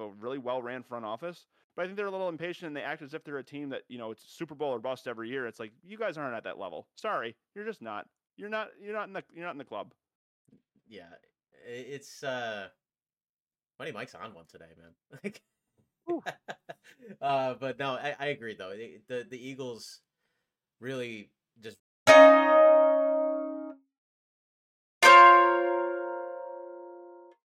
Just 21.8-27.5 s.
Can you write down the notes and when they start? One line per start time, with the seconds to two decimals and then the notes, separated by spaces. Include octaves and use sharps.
22.07 C#4 D#4 D#5 F5
25.03 F4 A#4 C5 C#5